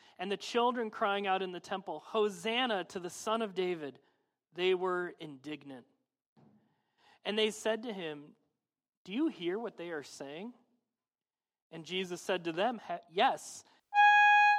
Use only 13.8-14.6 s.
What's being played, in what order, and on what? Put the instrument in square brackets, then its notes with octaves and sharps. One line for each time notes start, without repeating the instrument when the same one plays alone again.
[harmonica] G#5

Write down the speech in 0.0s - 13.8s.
and the children crying out in the temple, Hosanna to the Son of David, they were indignant. And they said to him, Do you hear what they are saying? And Jesus said to them, Yes,